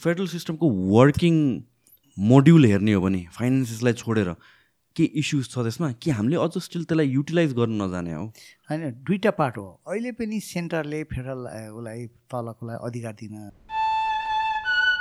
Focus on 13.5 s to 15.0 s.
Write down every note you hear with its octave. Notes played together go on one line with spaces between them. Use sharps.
A5
A5
F#6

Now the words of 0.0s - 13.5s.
फेडरल सिस्टमको वर्किङ मोड्युल हेर्ने हो भने फाइनेन्सेसलाई छोडेर के इस्युज छ त्यसमा? कि हामीले अझ स्टिल त्यसलाई युटिलाइज गर्न नजाने हो? होइन दुइटा पार्ट हो। अहिले पनि सेन्टरले फेडरल उसलाई तलकोलाई अधिकार दिन